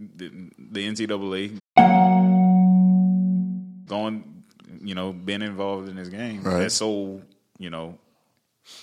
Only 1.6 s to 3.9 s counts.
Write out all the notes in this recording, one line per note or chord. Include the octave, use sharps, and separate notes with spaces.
F#3 A#3 F#5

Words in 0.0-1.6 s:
the, the NCAA,